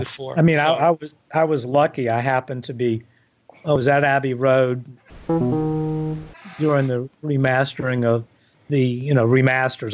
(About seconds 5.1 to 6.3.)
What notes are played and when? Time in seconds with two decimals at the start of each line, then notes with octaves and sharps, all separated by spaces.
5.29 E3
5.41 B2
5.52 D#3